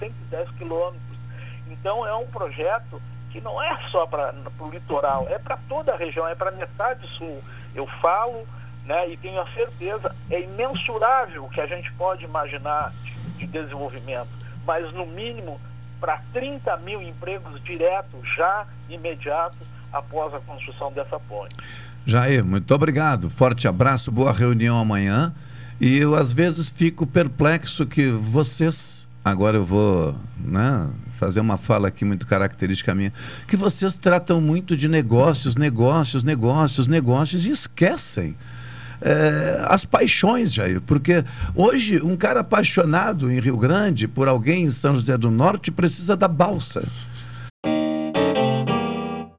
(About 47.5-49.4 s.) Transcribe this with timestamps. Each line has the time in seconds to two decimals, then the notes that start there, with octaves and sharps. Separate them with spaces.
47.64 D#2 D#3
48.15 F#2 D3 C#4 D#4 A4
48.35 C3 A3 C4
48.67 E2 G3 A#3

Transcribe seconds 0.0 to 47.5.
110 quilômetros. Então é um projeto que não é só para o litoral, é para toda a região, é para metade sul. Eu falo né, e tenho a certeza, é imensurável o que a gente pode imaginar de, de desenvolvimento, mas no mínimo para 30 mil empregos diretos, já imediato, após a construção dessa ponte. Jair, muito obrigado. Forte abraço, boa reunião amanhã. E eu às vezes fico perplexo que vocês, agora eu vou né, fazer uma fala aqui muito característica minha, que vocês tratam muito de negócios, negócios, negócios, negócios e esquecem. é, as paixões, Jair, porque hoje um cara apaixonado em Rio Grande por alguém em São José do Norte precisa da balsa.